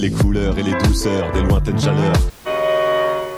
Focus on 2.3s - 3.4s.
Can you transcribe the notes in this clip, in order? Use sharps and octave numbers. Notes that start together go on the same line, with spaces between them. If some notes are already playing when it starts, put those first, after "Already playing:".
D#2 C#3 F#4 D#5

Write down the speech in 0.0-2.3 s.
les couleurs et les douceurs des lointaines chaleurs.